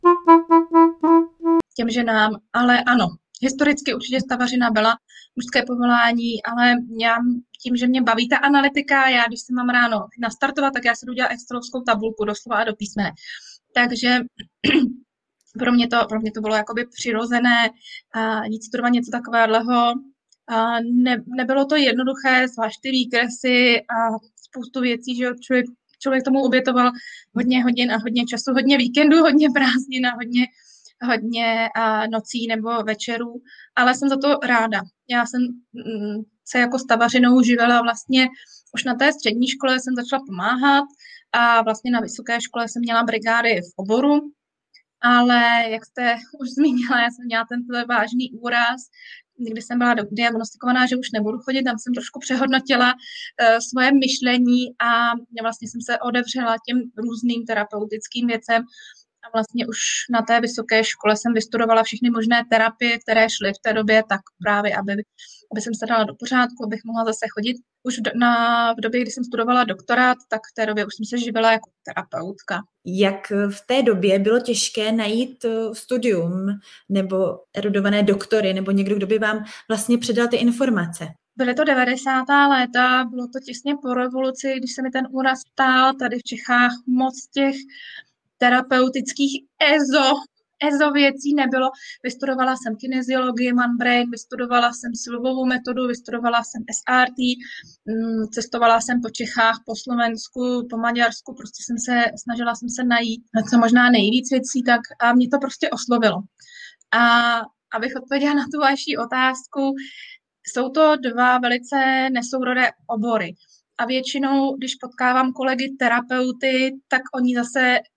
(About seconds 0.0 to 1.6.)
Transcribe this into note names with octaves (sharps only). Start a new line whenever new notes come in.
F4
E4
E4
E4
D#4
E4
E4